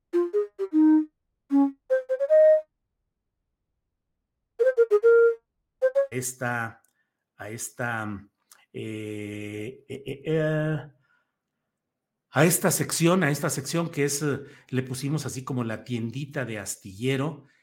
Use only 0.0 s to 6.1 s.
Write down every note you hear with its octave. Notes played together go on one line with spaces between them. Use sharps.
F4
G#4
G4
D#4
C#4
C5
C5
C#5
D#5
A#4
C5
A#4
G#4
A#4
C5
C#5